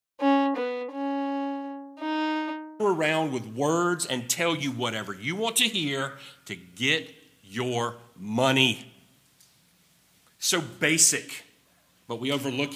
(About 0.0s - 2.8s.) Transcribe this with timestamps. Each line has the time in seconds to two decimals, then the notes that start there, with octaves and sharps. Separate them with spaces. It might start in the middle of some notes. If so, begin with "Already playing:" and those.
0.20 C#4
0.56 B3
0.92 C#4
2.00 D#4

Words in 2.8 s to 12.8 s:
around with words and tell you whatever you want to hear to get your money. So basic, but we overlook